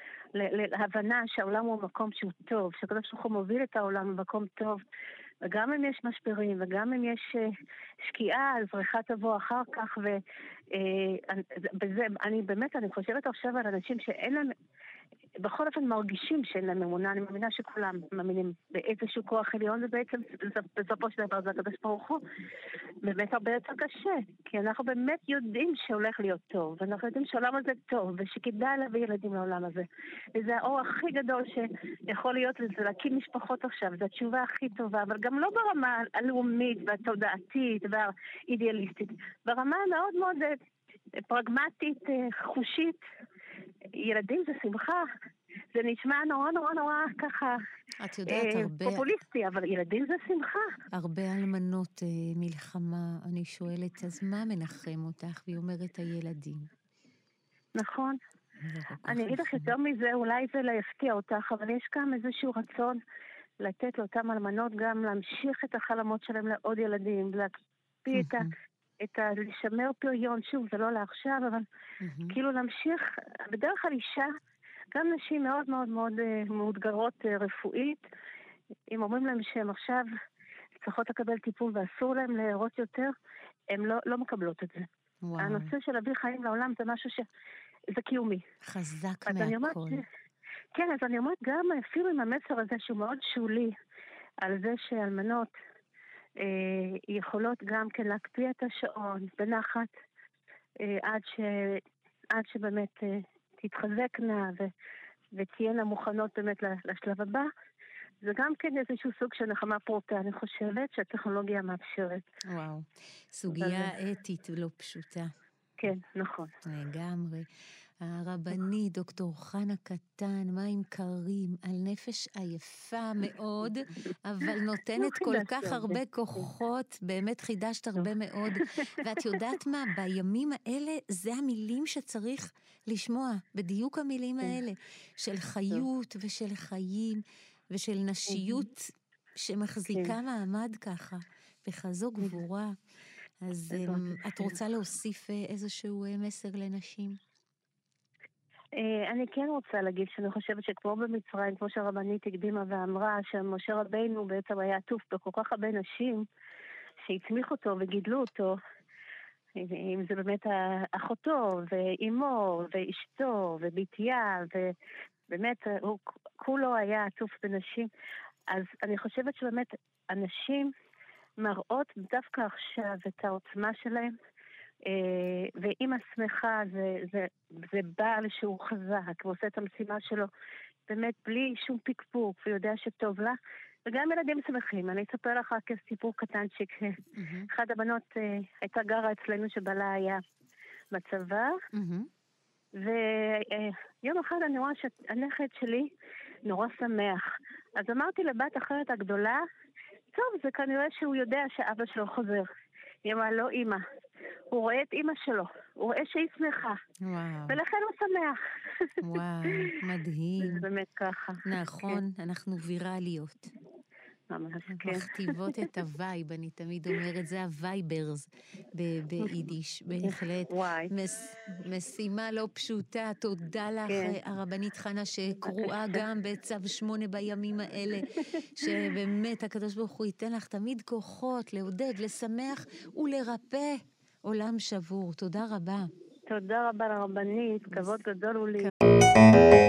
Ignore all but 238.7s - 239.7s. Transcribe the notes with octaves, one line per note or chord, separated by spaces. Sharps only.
A#1
F#5
A2
E2
G#2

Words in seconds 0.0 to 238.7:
להבנה שהעולם הוא מקום שהוא טוב, שהקדוש ברוך הוא מוביל את העולם למקום טוב, וגם אם יש משברים, וגם אם יש uh, שקיעה, אז זריחה תבוא אחר כך, ובזה, uh, אני באמת, אני חושבת עכשיו על אנשים שאין להם... בכל אופן מרגישים שאין להם אמונה, אני מאמינה שכולם מאמינים באיזשהו כוח עליון, ובעצם בסופו של דבר זה הקדוש ברוך הוא. באמת הרבה יותר קשה, כי אנחנו באמת יודעים שהולך להיות טוב, ואנחנו יודעים שהעולם הזה טוב, ושכדאי להביא ילדים לעולם הזה. וזה האור הכי גדול שיכול להיות לזה, להקים משפחות עכשיו, זו התשובה הכי טובה, אבל גם לא ברמה הלאומית והתודעתית והאידיאליסטית, ברמה המאוד מאוד אה, פרגמטית, אה, חושית. ילדים זה שמחה. זה נשמע נורא נורא נורא ככה את יודעת, אה, הרבה... פופוליסטי, אבל ילדים זה שמחה. הרבה אלמנות אה, מלחמה, אני שואלת, אז מה מנחם אותך? והיא אומרת, הילדים. נכון. אני אגיד לך יותר מזה, אולי זה לא יפתיע אותך, אבל יש כאן איזשהו רצון לתת לאותן אלמנות גם להמשיך את החלומות שלהם לעוד ילדים, להקפיא את ה... את ה... לשמר פריון, שוב, זה לא לעכשיו, אבל כאילו להמשיך, בדרך כלל אישה, גם נשים מאוד מאוד מאוד אה, מאותגרות אה, רפואית, אם אומרים להם שהן עכשיו צריכות לקבל טיפול ואסור להן להרות יותר, הן לא, לא מקבלות את זה. וואו. הנושא של להביא חיים לעולם זה משהו ש... זה קיומי. חזק אני אומרת, מהכל. כן, אז אני אומרת, גם אפילו עם המסר הזה שהוא מאוד שולי, על זה שאלמנות יכולות גם כן להקפיא את השעון בנחת, אה, עד, ש, עד שבאמת אה, תתחזקנה ו, ותהיינה מוכנות באמת לשלב הבא, זה גם כן איזשהו סוג של נחמה פרוטה, אני חושבת שהטכנולוגיה מאפשרת. וואו. סוגיה אתית לא פשוטה. כן, נכון. לגמרי. הרבנית, דוקטור חנה קטן, מים קרים, על נפש עייפה מאוד, אבל נותנת כל כך הרבה. הרבה כוחות, באמת חידשת הרבה מאוד. ואת יודעת מה, בימים האלה זה המילים שצריך לשמוע, בדיוק המילים האלה, של חיות ושל חיים ושל נשיות שמחזיקה מעמד ככה, בכזו גבורה. אז אמ, את רוצה להוסיף אה, איזשהו אה, מסר לנשים? אה, אני כן רוצה להגיד שאני חושבת שכמו במצרים, כמו שהרבנית הקדימה ואמרה, שמשה רבינו בעצם היה עטוף בכל כך הרבה נשים שהצמיחו אותו וגידלו אותו, אם זה באמת אחותו ואימו ואשתו ובתיה, ובאמת הוא כולו היה עטוף בנשים. אז אני חושבת שבאמת הנשים מראות דווקא עכשיו את העוצמה שלהן. אה, ואימא שמחה זה, זה, זה בעל שהוא חזק ועושה את המשימה שלו באמת בלי שום פקפוק ויודע שטוב לה. וגם ילדים שמחים. אני אספר לך רק סיפור קטנצ'יק. אחת הבנות אה, הייתה גרה אצלנו שבעלה היה בצבא, מהמם. ויום אחד אני רואה שהנכד שלי נורא שמח. אז אמרתי לבת אחרת הגדולה, טוב, זה כנראה שהוא יודע שאבא שלו חוזר. היא אמרה, לא אימא, הוא רואה את אימא שלו, הוא רואה שהיא שמחה, וואו, ולכן הוא שמח. וואו, מדהים. זה באמת ככה. נכון, אנחנו ויראליות. ממש, כן. מכתיבות את ה vibe, אני תמיד אומרת, זה ה ווייבערס ביידיש, בהחלט. וואי. מס, משימה לא פשוטה, תודה לך, כן. הרבנית חנה, שקרואה גם בצו שמונה בימים האלה, שבאמת הקדוש ברוך הוא ייתן לך תמיד כוחות לעודד, לשמח ולרפא עולם שבור. תודה רבה. תודה רבה לרבנית, כבוד גדול הוא לי.